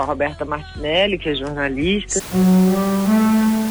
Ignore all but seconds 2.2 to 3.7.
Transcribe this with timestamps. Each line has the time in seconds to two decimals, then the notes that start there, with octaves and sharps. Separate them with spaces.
2.32 F#3
2.69 G3
3.07 A3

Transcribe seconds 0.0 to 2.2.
A Roberta Martinelli, que é jornalista.